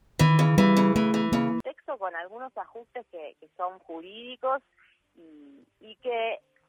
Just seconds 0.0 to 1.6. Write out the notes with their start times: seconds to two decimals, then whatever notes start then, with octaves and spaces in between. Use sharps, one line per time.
0.19 D#3 E3
0.39 C#3
0.57 E3 G3
0.77 C#3
0.96 E3 A3
1.14 E3
1.32 C#3 A#3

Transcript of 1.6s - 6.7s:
texto con algunos ajustes que, son jurídicos y, y que